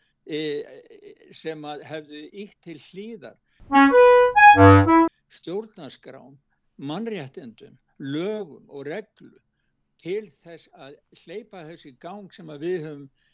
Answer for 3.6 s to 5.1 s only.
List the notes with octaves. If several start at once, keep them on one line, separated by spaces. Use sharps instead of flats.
C#4
B4
G#5
G2
E4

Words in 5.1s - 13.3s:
stjórnarskrám, mannréttendum, lögum og reglu til þess að hleypa þessi gang sem að við höfum